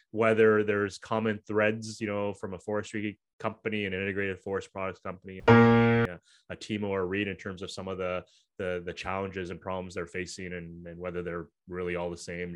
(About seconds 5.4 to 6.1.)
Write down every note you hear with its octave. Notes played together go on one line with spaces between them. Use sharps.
A#2 A#3 A#4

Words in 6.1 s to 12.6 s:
a, a TIMO or a REIT in terms of some of the, the, the challenges and problems they're facing and, and whether they're really all the same,